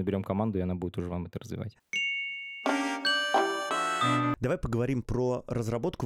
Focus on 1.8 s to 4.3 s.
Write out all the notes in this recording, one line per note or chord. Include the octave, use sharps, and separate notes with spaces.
C#7 F7
A#3 C#4 D4 G4 A#4
D5 G6 F#7
G3 E4 G5
D3 F3 F#4 E5
B2 D4 D#6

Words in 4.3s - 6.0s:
Давай поговорим про разработку